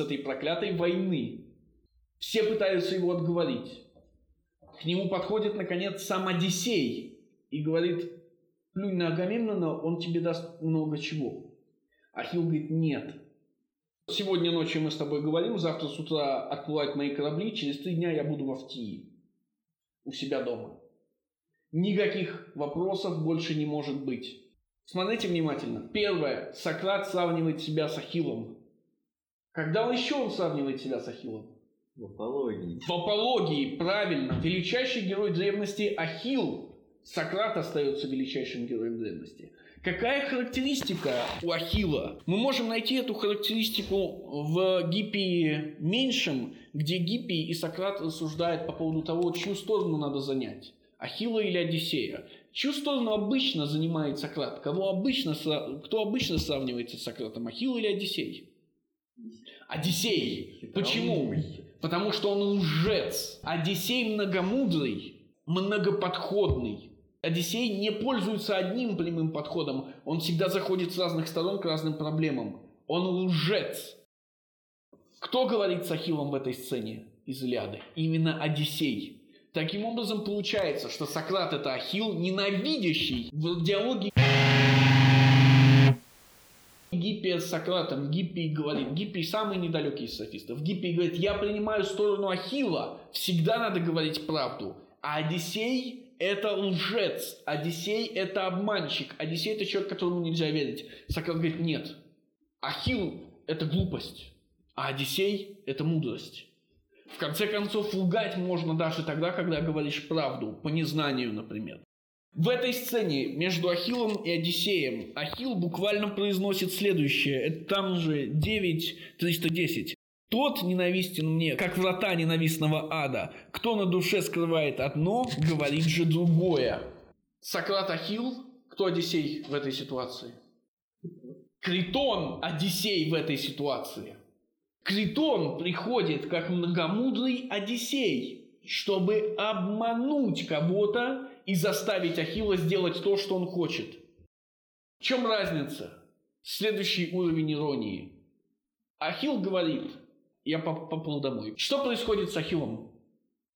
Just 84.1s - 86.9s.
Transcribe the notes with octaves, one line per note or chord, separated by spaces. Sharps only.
C3 G#4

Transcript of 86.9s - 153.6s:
Гиппия с Сократом Гиппий говорит, Гиппий самый недалекий из софистов, Гиппий говорит, я принимаю сторону Ахилла, всегда надо говорить правду. А Одиссей это лжец, Одиссей это обманщик, Одиссей это человек, которому нельзя верить. Сократ говорит, нет, Ахилл это глупость, а Одиссей это мудрость. В конце концов, лгать можно даже тогда, когда говоришь правду, по незнанию, например. В этой сцене между Ахиллом и Одиссеем Ахилл буквально произносит следующее. Это там же 9.310. Тот ненавистен мне, как врата ненавистного ада. Кто на душе скрывает одно, говорит же другое. Сократ Ахилл, кто Одиссей в этой ситуации? Критон Одиссей в этой ситуации. Критон приходит как многомудрый Одиссей, чтобы обмануть кого-то и заставить Ахилла сделать то, что он хочет. В чем разница? Следующий уровень иронии. Ахилл говорит, я поплыл домой. Что происходит с Ахиллом